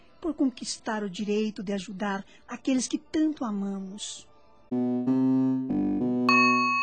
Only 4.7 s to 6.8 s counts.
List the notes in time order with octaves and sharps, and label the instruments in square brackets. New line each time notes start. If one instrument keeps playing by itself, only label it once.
[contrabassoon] B2
C3
G1
B2
[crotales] C#6